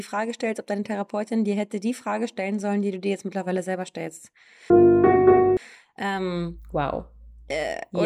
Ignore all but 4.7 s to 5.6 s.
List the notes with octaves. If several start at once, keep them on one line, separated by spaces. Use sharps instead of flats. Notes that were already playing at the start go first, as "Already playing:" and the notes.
Already playing: G1 A#3 F4
F#4
F#4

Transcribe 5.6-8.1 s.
Ähm, wow. Äh, oder?